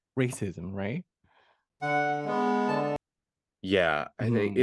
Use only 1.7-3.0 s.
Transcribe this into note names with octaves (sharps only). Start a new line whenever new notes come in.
D3 F#5
G#3 B3
D3 A5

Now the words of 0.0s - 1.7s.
racism, right?